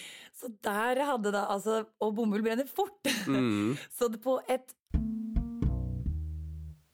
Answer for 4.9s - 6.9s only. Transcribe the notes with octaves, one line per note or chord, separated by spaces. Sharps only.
A3 B3
A#3
B1 F#2
D#2